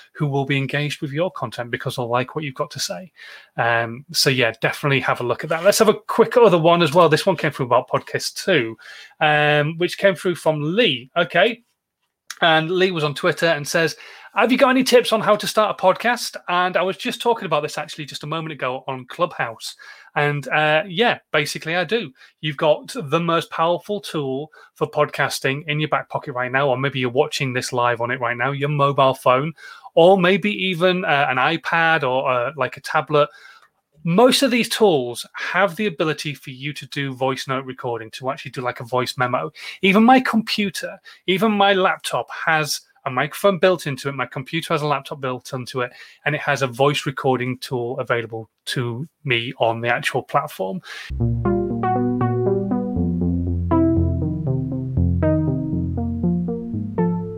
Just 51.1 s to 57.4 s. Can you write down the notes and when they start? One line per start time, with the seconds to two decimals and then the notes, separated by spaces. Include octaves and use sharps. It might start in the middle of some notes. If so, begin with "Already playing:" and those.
Already playing: C2
51.20 A#2
51.45 G3 F4
51.70 A#2
51.83 F#4
51.96 B3
52.21 A#2 F#4
52.46 G3
52.71 B3
52.96 F2
53.21 F2
53.47 F2
53.71 C3 E4
53.97 F2
54.22 D#3
54.47 C3
54.72 C3
54.97 F2
55.23 D#3 D#4
55.47 C3
55.73 F2
55.97 A#3
56.23 F3
56.48 A#3
56.74 G#2
56.98 F3 A4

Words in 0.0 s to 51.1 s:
who will be engaged with your content because they'll like what you've got to say. Um, so, yeah, definitely have a look at that. Let's have a quick other one as well. This one came through about podcast two, um, which came through from Lee. Okay. And Lee was on Twitter and says, Have you got any tips on how to start a podcast? And I was just talking about this actually just a moment ago on Clubhouse. And uh, yeah, basically, I do. You've got the most powerful tool for podcasting in your back pocket right now, or maybe you're watching this live on it right now, your mobile phone, or maybe even uh, an iPad or uh, like a tablet most of these tools have the ability for you to do voice note recording, to actually do like a voice memo. Even my computer, even my laptop has a microphone built into it. My computer has a laptop built into it, and it has a voice recording tool available to me on the actual platform.